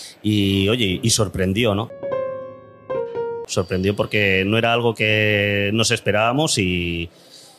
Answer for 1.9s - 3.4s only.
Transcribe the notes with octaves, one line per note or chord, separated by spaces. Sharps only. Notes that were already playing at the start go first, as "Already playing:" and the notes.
Already playing: C#5
C#5
C5
C5
A#4
A#4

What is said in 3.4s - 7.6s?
Sorprendió porque no era algo que nos esperábamos y,